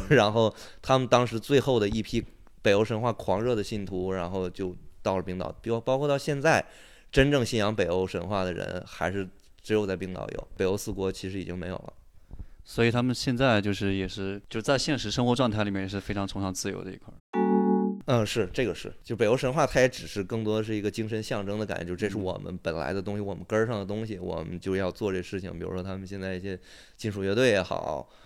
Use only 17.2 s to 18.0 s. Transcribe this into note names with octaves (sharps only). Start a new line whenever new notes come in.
G3 A#3 C#4 F#4 A4 G#5